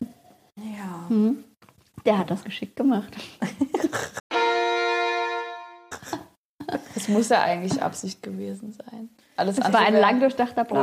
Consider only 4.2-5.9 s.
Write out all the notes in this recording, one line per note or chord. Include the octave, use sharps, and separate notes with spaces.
F4 A#4